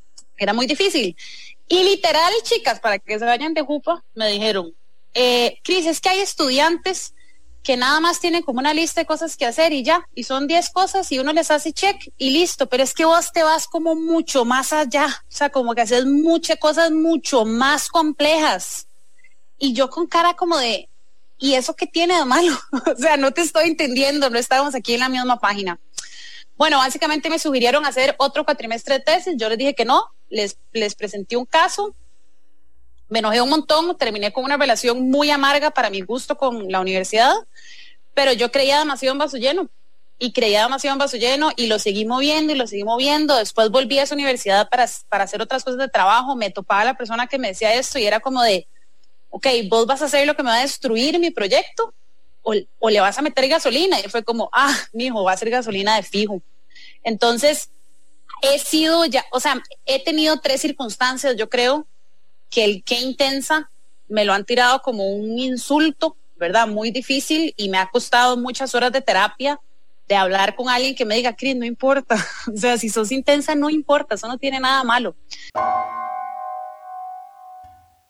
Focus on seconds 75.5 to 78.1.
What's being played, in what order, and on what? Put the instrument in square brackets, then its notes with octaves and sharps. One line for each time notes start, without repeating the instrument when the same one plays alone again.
[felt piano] D#5 F#5 G5 C6 C#6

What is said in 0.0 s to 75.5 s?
era muy difícil. Y literal, chicas, para que se vayan de jupa, me dijeron, eh, Cris, es que hay estudiantes que nada más tienen como una lista de cosas que hacer y ya, y son 10 cosas y uno les hace check y listo, pero es que vos te vas como mucho más allá, o sea, como que haces muchas cosas mucho más complejas. Y yo con cara como de, ¿y eso qué tiene de malo? o sea, no te estoy entendiendo, no estábamos aquí en la misma página. Bueno, básicamente me sugirieron hacer otro cuatrimestre de tesis, yo les dije que no, les, les presenté un caso, me enojé un montón, terminé con una relación muy amarga para mi gusto con la universidad, pero yo creía demasiado en vaso lleno y creía demasiado en vaso lleno y lo seguí moviendo y lo seguí moviendo. Después volví a esa universidad para, para hacer otras cosas de trabajo, me topaba la persona que me decía esto y era como de, ok, vos vas a hacer lo que me va a destruir mi proyecto o, le vas a meter gasolina. Y fue como, ah, mi hijo va a ser gasolina de fijo. Entonces, he sido ya, o sea, he tenido tres circunstancias, yo creo, que el qué intensa me lo han tirado como un insulto, ¿verdad? Muy difícil y me ha costado muchas horas de terapia de hablar con alguien que me diga, Cris, no importa. o sea, si sos intensa, no importa, eso no tiene nada malo.